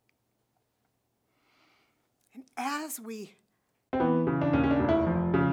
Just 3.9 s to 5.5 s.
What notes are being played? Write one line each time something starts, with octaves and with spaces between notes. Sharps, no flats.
C4
E3 B3
C#3
D4
D#2 C#4
C#4
D4
F1
E4
F3
C#3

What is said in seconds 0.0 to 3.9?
And as we